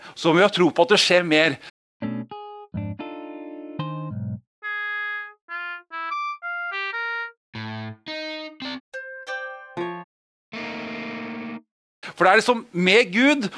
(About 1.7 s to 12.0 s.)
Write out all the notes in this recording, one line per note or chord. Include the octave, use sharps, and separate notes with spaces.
B2 E3 A3 C#4 D4
G#4
F2 G#2 D4
D4 D#4 F4 A4
D#3 D4 D#4 C5 G#5 C6
B1 G#2
G#4
F4
E4
D6
F5
G4
A#4
A2
D#4
C4 D5
C5
C5 D5 G5
F3 C#5
A3 A#3 D#4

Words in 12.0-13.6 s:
For det er liksom med Gud.